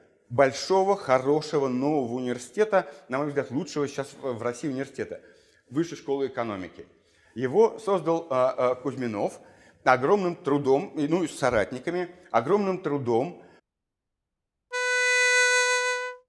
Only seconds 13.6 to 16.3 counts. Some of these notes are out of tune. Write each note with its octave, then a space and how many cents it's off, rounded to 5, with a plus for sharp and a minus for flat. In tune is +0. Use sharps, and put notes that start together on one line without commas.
B4 +15